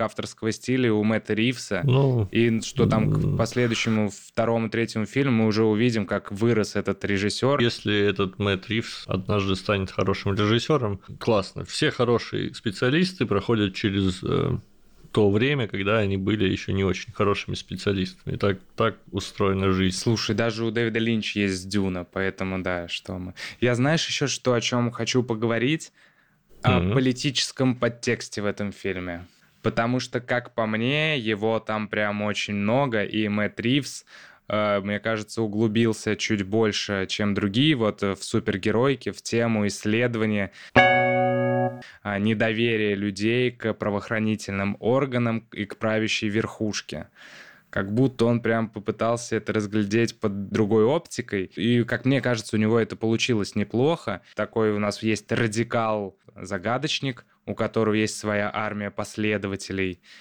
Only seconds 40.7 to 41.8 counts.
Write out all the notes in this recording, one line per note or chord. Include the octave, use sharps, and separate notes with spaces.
B2 C#5 F#5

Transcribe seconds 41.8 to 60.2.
э, недоверия людей к правоохранительным органам и к правящей верхушке как будто он прям попытался это разглядеть под другой оптикой. И, как мне кажется, у него это получилось неплохо. Такой у нас есть радикал-загадочник, у которого есть своя армия последователей.